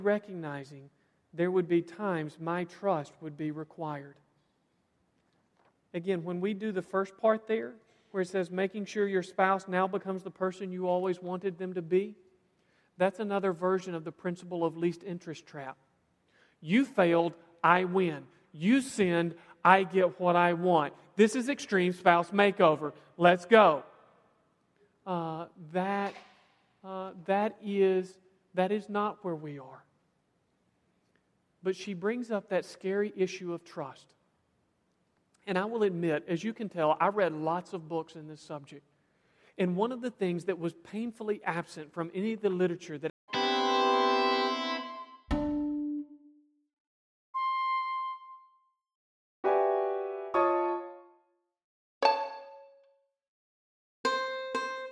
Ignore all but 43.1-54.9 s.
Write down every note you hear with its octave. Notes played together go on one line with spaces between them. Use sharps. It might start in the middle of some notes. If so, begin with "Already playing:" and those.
B3 C4 D4 E4 G4 B4 C6
D4
C6
F#4 G4 B4 D5 E5 G#5
F4 C#5 D#5 A5 C#6 D#6
C#5 A5
C5
C5